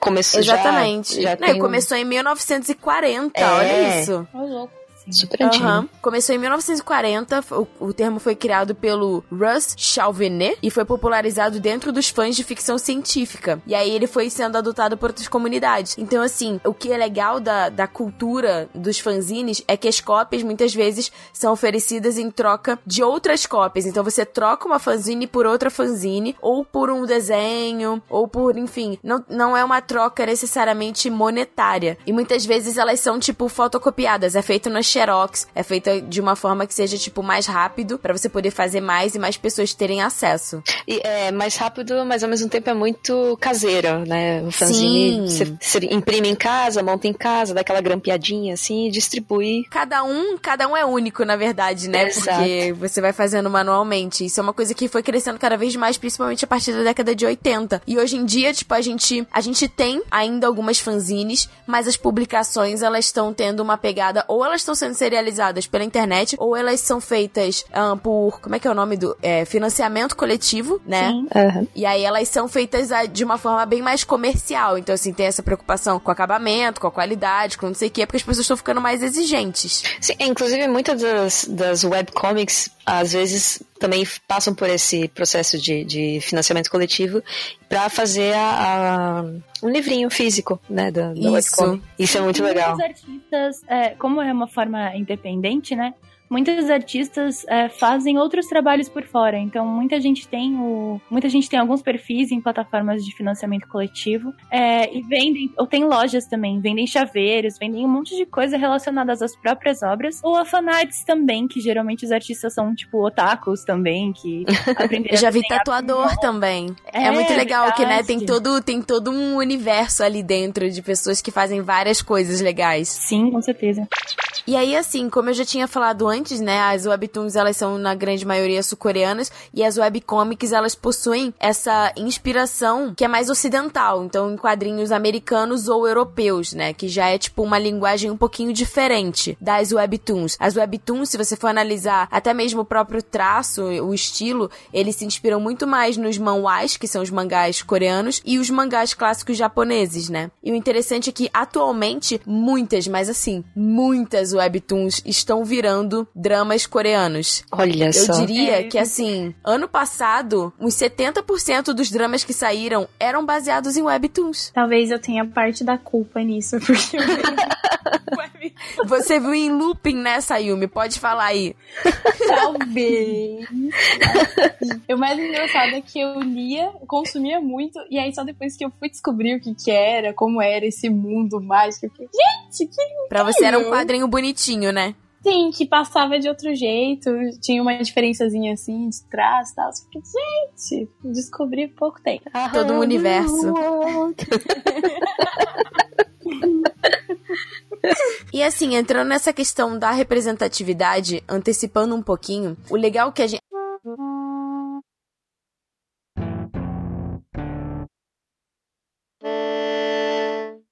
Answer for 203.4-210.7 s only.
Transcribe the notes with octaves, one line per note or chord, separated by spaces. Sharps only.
G4
A#3
C#4
F#2 A2 C3 E3
F1 A#1 F2
D#1 D3
A3 D4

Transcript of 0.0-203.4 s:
Começou Exatamente. Já, já não, tem... começou em 1940, é. olha isso. Ô, louco. Super antigo. Uhum. Começou em 1940, o, o, termo foi criado pelo Russ Chauvenet e foi popularizado dentro dos fãs de ficção científica. E aí ele foi sendo adotado por outras comunidades. Então, assim, o que é legal da, da cultura dos fanzines é que as cópias muitas vezes são oferecidas em troca de outras cópias. Então você troca uma fanzine por outra fanzine, ou por um desenho, ou por, enfim, não, não é uma troca necessariamente monetária. E muitas vezes elas são, tipo, fotocopiadas. É feito nas Xerox é feita de uma forma que seja, tipo, mais rápido, para você poder fazer mais e mais pessoas terem acesso. E é mais rápido, mas ao mesmo tempo é muito caseiro, né? O fanzine você, você imprime em casa, monta em casa, dá aquela grampeadinha assim e distribui. Cada um, cada um é único, na verdade, né? Exato. Porque você vai fazendo manualmente. Isso é uma coisa que foi crescendo cada vez mais, principalmente a partir da década de 80. E hoje em dia, tipo, a gente, a gente tem ainda algumas fanzines, mas as publicações elas estão tendo uma pegada ou elas estão sendo serializadas pela internet, ou elas são feitas um, por, como é que é o nome do? É, financiamento coletivo, né? Sim. Uhum. E aí elas são feitas ah, de uma forma bem mais comercial. Então, assim, tem essa preocupação com o acabamento, com a qualidade, com não sei o quê, porque as pessoas estão ficando mais exigentes. Sim, inclusive muitas das, das webcomics às vezes também passam por esse processo de, de financiamento coletivo para fazer a, a, um livrinho físico, né, da, da Isso. webcomic. Isso é muito legal. Muitos artistas, é, como é uma forma independente, né, muitos artistas é, fazem outros trabalhos por fora. Então, muita gente tem o, muita gente tem alguns perfis em plataformas de financiamento coletivo é, e vendem, ou tem lojas também, vendem chaveiros, vendem um monte de coisa relacionadas às próprias obras, ou a fanarts também, que geralmente os artistas são tipo otakus também, que aprenderam. Eu já vi tatuador também. É, É, muito legal que, né, verdade. tem todo, tem todo um universo ali dentro de pessoas que fazem várias coisas legais. Sim, com certeza. E aí, assim, como eu já tinha falado antes, né, as webtoons, elas são, na grande maioria, sul-coreanas, e as webcomics, elas possuem essa inspiração que é mais ocidental, então em quadrinhos americanos ou europeus, né, que já é, tipo, uma linguagem um pouquinho diferente das webtoons. As webtoons, se você for analisar até mesmo o próprio traço, o estilo, eles se inspiram muito mais nos manhwas, que são os mangás coreanos, e os mangás clássicos japoneses, né. E o interessante é que, atualmente, muitas, mas assim, muitas webtoons estão virando dramas coreanos. Olha Eu só. diria É, que, assim, ano passado, uns 70% dos dramas que saíram eram baseados em webtoons. Talvez eu tenha parte da culpa nisso, porque eu Você viu em looping, né, Sayumi? Pode falar aí. Talvez. o mais engraçado é que eu lia, consumia muito, e aí só depois que eu fui descobrir o que que era, como era esse mundo mágico, eu fiquei, gente, que Pra você era um quadrinho bonitinho, né? sim, que passava de outro jeito, tinha uma diferençazinha assim de trás e tal. Fiquei, gente, descobri pouco tempo. Todo um universo. E assim, entrando nessa questão da representatividade, antecipando um pouquinho, o legal que a gente,